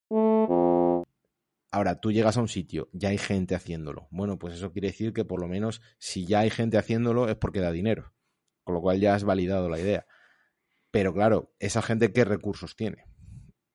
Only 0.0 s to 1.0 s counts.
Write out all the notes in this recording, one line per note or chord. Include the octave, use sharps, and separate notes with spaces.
A3
F2